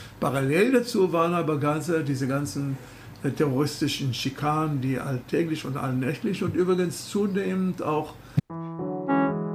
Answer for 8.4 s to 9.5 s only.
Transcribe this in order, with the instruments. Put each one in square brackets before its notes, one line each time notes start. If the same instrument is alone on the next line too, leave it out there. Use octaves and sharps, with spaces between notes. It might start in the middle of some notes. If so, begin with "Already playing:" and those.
[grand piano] E3
D3 F#3
[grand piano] E3 G#3 [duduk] C#4
[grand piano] E3 G#3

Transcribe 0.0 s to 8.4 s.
Parallel dazu waren aber ganze, diese ganzen terroristischen Schikanen, die alltäglich und allnächtlich und übrigens zunehmend auch